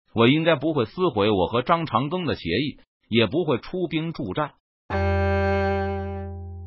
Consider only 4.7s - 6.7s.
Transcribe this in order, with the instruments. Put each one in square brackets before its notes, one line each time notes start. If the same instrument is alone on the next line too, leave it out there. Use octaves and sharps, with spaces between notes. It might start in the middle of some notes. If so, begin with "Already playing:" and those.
[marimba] F2 [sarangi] G3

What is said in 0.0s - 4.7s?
我应该不会撕毁我和张长庚的协议，也不会出兵助战，